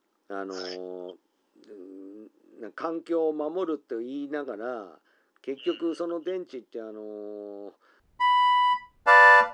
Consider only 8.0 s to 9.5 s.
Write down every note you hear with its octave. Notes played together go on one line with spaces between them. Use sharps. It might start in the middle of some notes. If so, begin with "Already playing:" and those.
B5
B4 D5 F5 A5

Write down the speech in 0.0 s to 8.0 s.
あの、うんな環境を守るって言いながら結局その電池ってあの、